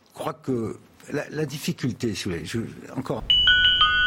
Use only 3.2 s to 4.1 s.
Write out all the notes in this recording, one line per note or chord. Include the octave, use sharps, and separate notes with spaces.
F#7
F#6 G7
F#7
D#6 G7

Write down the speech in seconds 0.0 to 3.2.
crois que la, difficulté, si vous voulez, encore